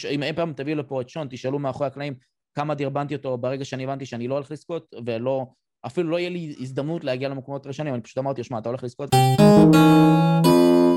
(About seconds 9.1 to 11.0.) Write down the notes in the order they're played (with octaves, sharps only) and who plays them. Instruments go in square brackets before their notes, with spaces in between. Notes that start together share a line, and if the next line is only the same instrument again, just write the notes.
[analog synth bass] C3 [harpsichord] G4
[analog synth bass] D#3 [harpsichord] G#3
[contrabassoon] D#3 [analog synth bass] E3
[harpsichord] C#4
[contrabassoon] F2 [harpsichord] B4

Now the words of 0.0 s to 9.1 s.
אם אי פעם תביאו לפה את שון, תשאלו מאחורי הקלעים כמה דרבנתי אותו ברגע שאני הבנתי שאני לא הולך לזכות, ולא, אפילו לא יהיה לי הזדמנות להגיע למקומות ראשונים, אני פשוט אמרתי, שמע, אתה הולך לזכות